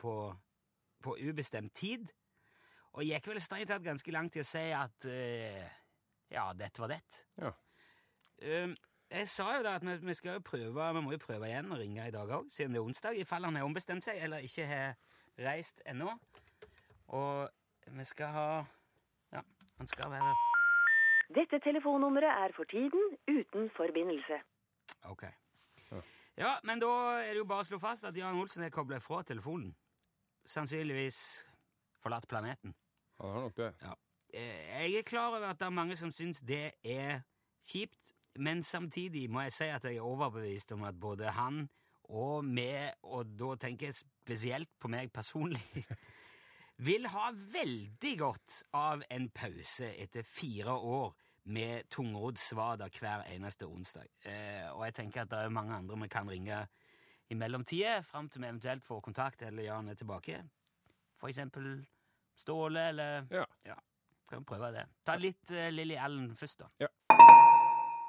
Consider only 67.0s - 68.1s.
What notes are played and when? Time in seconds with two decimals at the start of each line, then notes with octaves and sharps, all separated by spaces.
67.10 A5
67.19 A#5
67.29 A5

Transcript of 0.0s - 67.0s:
på, på ubestemt tid. Og gikk vel strengt tatt ganske langt til å si at uh, ja, dette var det. Ja. Uh, jeg sa jo da at vi, vi skal jo prøve, vi må jo prøve igjen å ringe i dag òg, siden det er onsdag, i fall han har ombestemt seg eller ikke har reist ennå. Og vi skal ha Ja, han skal være Dette telefonnummeret er for tiden uten forbindelse. Ok. Ja, men da er det jo bare å slå fast at Jan Olsen er kobla fra telefonen. Sannsynligvis forlatt planeten. Han har nok det. Ja. Eh, Jeg er klar over at det er mange som syns det er kjipt, men samtidig må jeg si at jeg er overbevist om at både han og vi, og da tenker jeg spesielt på meg personlig, vil ha veldig godt av en pause etter fire år med tungrodd svada hver eneste onsdag. Eh, og jeg tenker at det er mange andre vi kan ringe i mellomtida, fram til vi eventuelt får kontakt eller Jan er tilbake. For eksempel Ståle, eller Ja. ja, kan prøve det. Ta litt uh, Lilly Allen først, da. Ja.